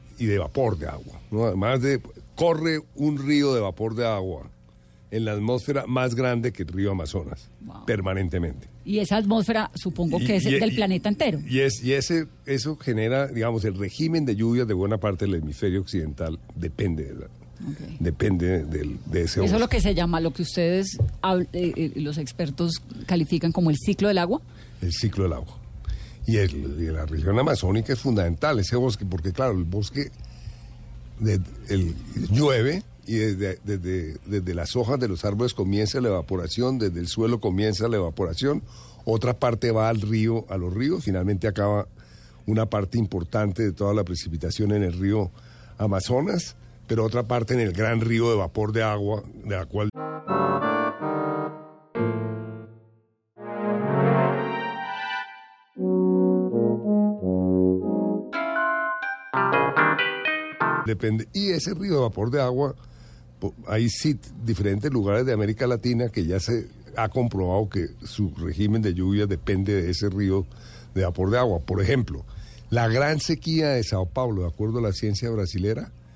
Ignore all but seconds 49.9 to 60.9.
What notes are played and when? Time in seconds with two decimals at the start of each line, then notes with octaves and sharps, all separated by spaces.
49.95 D#3 C4
50.28 G2 C#3 F#3 G3 A3 E6
50.61 A2 A3 A#3 D4 D5 D6
51.00 D3 D#3 G3 D#4
51.95 A2 F3 A#3
53.36 A#2 G#3
53.76 C#3 F#3 A3 A#3 C4
54.27 G5 A#5
54.81 G5 A5 B5 F#6
55.78 F#3 B3 C#4
56.51 A#2 G#3 A#4
56.83 G#3
57.20 F#2
57.81 F#3 G#3 B3 C4 D#4 G#4
58.33 C#4 E4 F4
58.56 C6 F#6
59.02 G5
59.34 C3 F3 G3
59.52 A#1 C#3 G#4 D#5
59.77 D#3 E3 G3 A#3 C4 D4
59.99 G4 B4
60.25 D#4 D#5
60.60 C3 D#3 F3 A3